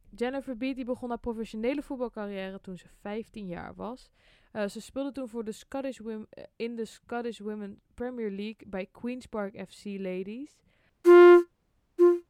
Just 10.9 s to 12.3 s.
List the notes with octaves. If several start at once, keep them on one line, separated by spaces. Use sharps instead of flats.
F4
F4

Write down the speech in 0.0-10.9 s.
Jennifer Beatty begon haar professionele voetbalcarrière toen ze 15 jaar was. Eh, ze speelde toen voor de Scottish eh, in de Scottish Women Premier League bij Queen's Park FC Ladies.